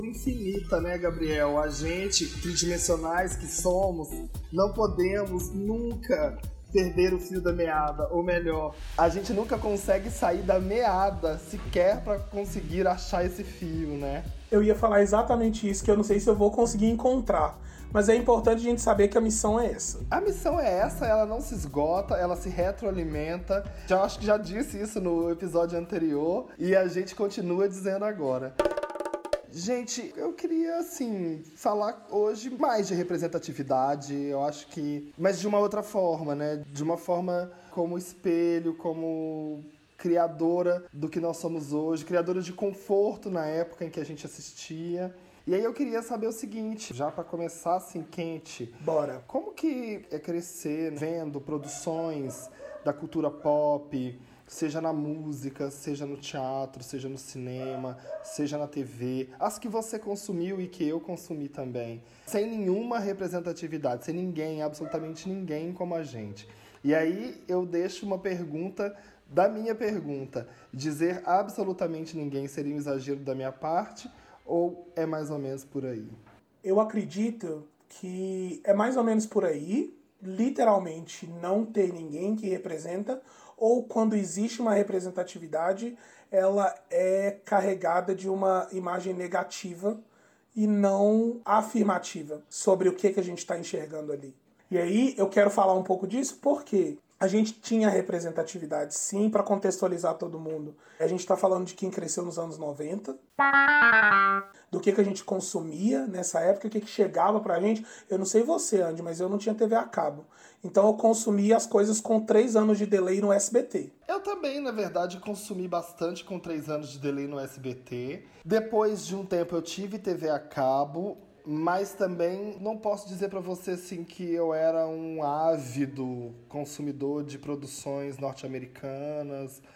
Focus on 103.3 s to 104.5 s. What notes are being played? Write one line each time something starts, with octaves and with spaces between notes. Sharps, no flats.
C#4
C#4
D4
A#3
A3
G#3
G3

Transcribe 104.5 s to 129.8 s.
do que, que a gente consumia nessa época, o que, que chegava para a gente. Eu não sei você, Andy, mas eu não tinha TV a cabo. Então eu consumia as coisas com três anos de delay no SBT. Eu também, na verdade, consumi bastante com três anos de delay no SBT. Depois de um tempo eu tive TV a cabo mas também não posso dizer para você assim que eu era um ávido consumidor de produções norte-americanas,